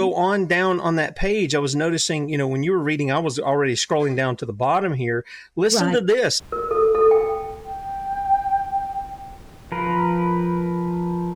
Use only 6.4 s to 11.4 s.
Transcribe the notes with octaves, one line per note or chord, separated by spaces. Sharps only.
A#4
A4
A4
G5
G5
F3 A#4 B4